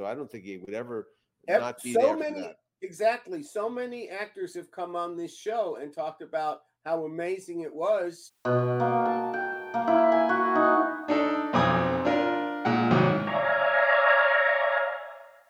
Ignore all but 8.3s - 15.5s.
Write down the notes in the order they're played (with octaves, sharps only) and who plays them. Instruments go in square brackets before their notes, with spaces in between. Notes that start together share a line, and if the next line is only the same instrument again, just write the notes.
[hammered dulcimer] B2
A#3
A5
G5
A#3
E4
G#5
F#4
D#4
[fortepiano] D4 D#4 A4
B1 F2 C4 G#5 D6 D#6
D4 F4 A#4
A#2 G#3 F#5
C2 G#2 D#3 F#3
[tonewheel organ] C#5 D5 E5 F5 G#5 A#5